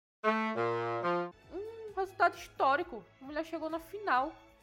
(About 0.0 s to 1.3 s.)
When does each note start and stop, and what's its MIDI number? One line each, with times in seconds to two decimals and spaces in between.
0.24 0.49 57
0.56 0.97 46
1.02 1.23 53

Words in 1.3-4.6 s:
um resultado histórico. A mulher chegou na final.